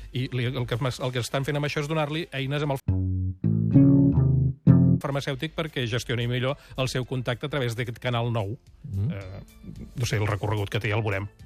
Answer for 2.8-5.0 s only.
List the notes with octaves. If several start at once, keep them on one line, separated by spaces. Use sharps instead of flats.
F#2
A1
D#1 A#1 C#3 C#4
D#2 C3
F#2 C3 F3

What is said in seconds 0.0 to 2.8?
I li, el, que, el que estan fent amb això és donar-li eines amb el